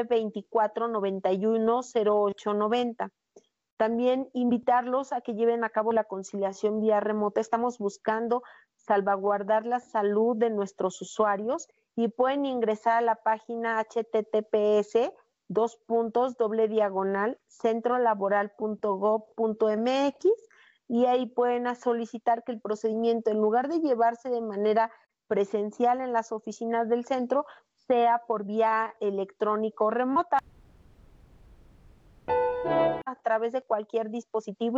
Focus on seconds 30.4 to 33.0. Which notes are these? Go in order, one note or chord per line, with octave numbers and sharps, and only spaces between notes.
B4 A5
D2 D3 E4